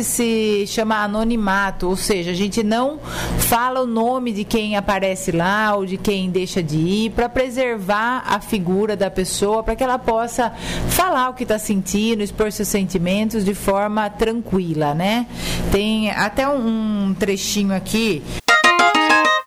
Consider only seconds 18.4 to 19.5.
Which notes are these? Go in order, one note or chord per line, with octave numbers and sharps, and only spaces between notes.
D#5 F5
F4 D#5
G#4 F5
D#4
C5 G#5
D#5